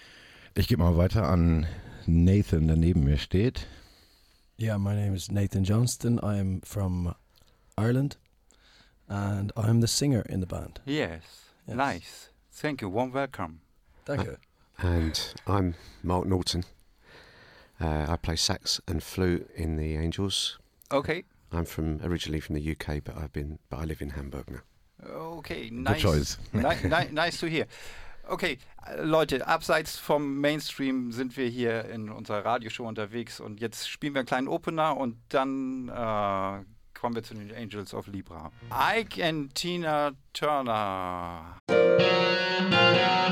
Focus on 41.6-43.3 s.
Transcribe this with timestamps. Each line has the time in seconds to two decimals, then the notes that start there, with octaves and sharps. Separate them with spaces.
41.69 F3 A#4 D5
41.99 F#3
42.72 A#2 F3 F4
42.94 F#3 B3